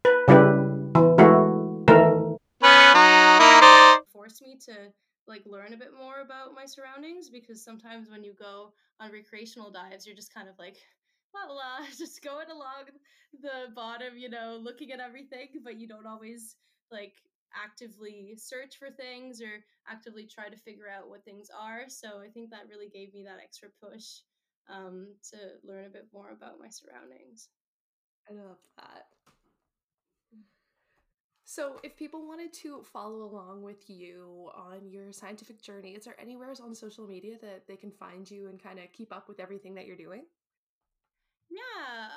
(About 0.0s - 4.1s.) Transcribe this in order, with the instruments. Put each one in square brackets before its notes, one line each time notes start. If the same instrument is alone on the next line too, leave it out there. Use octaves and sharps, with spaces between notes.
[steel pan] B4
C#3 G3 E4 G4 B4
E3
E3 G#3 A3 E4 F#4
D#3 E3 A3 A#4
[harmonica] B3 C#4 B4
F#3 D#4
A#3 D#4 E4
D#4 C5 D5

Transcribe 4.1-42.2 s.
forced me to like learn a bit more about my surroundings because sometimes when you go on recreational dives you're just kind of like la la just going along the bottom you know looking at everything but you don't always like actively search for things or actively try to figure out what things are. So I think that really gave me that extra push um, to learn a bit more about my surroundings. I love that. So, if people wanted to follow along with you on your scientific journey, is there anywhere on social media that they can find you and kind of keep up with everything that you're doing? Yeah,